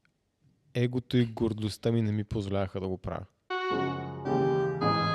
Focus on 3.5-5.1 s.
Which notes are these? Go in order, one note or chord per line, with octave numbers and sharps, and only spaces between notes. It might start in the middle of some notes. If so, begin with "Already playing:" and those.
Already playing: F#4
F#2 C#3 F3 G#3
D#2 C#3 E3 G#3 C#4 G4
A1 G#2 E3 G#4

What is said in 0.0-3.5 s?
егото и гордостта ми не ми позволяваха да го правя.